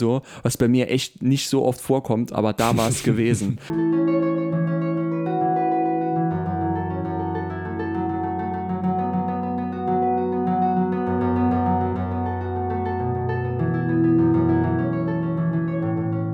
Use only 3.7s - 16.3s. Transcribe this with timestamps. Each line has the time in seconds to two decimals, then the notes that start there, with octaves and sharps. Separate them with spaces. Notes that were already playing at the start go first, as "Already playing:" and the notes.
Already playing: E3 A3 E4
3.78 A4
3.92 C#4
4.08 C#5
4.22 C#5
4.38 C#5
4.52 E3
4.67 C#4
4.81 C#5
4.97 C#4
5.11 B4
5.26 F#4
5.41 E3
5.56 B4
5.71 B4
5.85 B4
6.01 F#4
6.16 E3
6.31 F#2
6.46 F#2
6.61 E3
6.75 A4
6.90 C#4
7.05 F#2
7.19 A4
7.35 A4
7.50 E4
7.65 A3
7.79 A4
7.94 F#3
8.09 F#3
8.23 A3
8.39 A3
8.54 A3
8.69 F#3
8.84 F#3
8.98 B3
9.13 F#3
9.28 B3
9.43 B3
9.58 B3
9.72 F#4
9.87 F#3
10.02 B4
10.17 F#4
10.32 B3
10.47 F#3
10.62 F#4
10.76 F#3
10.92 B3
11.06 F#2
11.21 F#2
11.36 B3
11.51 F#2
11.66 F#3
11.81 F#3
11.96 F#2
12.11 B3
12.26 A4
12.41 F#4
12.56 A3
12.70 A3
12.85 A4
13.00 B2
13.15 B2
13.29 A4
13.44 B3
13.59 E3
13.74 E4
13.89 B3
14.04 B3
14.18 F#2
14.34 F#2
14.49 E4
14.64 E3
14.79 C#4
14.93 C#5
15.08 A4
15.23 C#4
15.37 E3
15.53 E3
15.68 C#5
15.82 A2
15.97 A2
16.12 C#4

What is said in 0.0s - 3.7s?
so, was bei mir echt nicht so oft vorkommt, aber da war es gewesen.